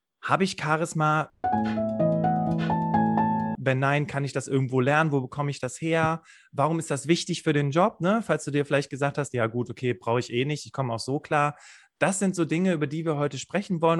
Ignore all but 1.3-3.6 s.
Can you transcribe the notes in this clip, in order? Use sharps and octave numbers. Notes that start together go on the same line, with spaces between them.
F#5
A2 G#5
E5
E3 D#5
F#5
E3
A5
A2 G#5
A5